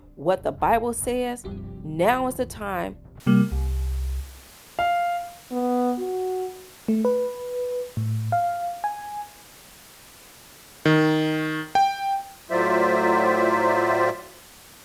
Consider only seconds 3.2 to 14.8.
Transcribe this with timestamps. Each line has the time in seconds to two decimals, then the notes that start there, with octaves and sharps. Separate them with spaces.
3.26 C3 G3 A#3
3.52 C2
4.79 F5
5.52 B3
5.98 F#4
6.88 A3
7.05 B4
7.97 A2
8.32 F5
8.84 G#5
10.85 D#3
11.75 G5
12.51 A2 F#3 F4 C5 D5 E5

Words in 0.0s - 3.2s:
what the Bible says, now is the time